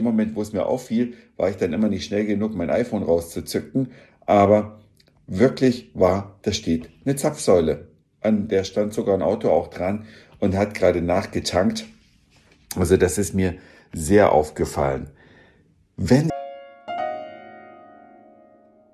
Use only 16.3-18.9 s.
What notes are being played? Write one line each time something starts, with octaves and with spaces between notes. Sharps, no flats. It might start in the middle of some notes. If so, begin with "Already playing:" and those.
Already playing: C#5 F5
F5
D#5 F#5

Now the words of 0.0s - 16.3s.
Moment, wo es mir auffiel, war ich dann immer nicht schnell genug, mein iPhone rauszuzücken. Aber wirklich war, da steht eine Zapfsäule. An der stand sogar ein Auto auch dran und hat gerade nachgetankt. Also das ist mir sehr aufgefallen. Wenn